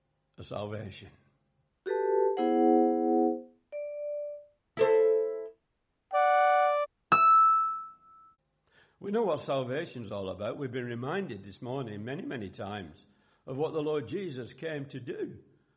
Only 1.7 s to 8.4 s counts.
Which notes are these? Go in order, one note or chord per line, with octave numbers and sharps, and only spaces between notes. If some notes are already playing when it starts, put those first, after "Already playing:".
F#4 G4 A4 B4 A5
B3 E4 G#4 C5 F#5
D5
E4 A4 C5
D5 F#5
E6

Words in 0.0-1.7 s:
a salvation?